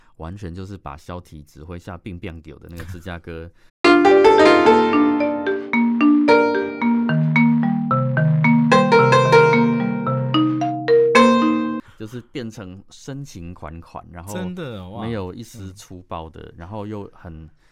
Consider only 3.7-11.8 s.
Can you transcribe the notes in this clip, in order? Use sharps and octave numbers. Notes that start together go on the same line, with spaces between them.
D4 F4
G4
D5
A4
D#4 G4
F4
A#3 A4
D4
D5
G4
A#3
D4
A#4 D5
G4
A#3
D#3
A#3
G3
C3
D#3
A#3
G3 C5
A#4
C3
C5
D#3
A#4
A#3
G3
C3
D#4
F5
A#4
A#3 C5
D#4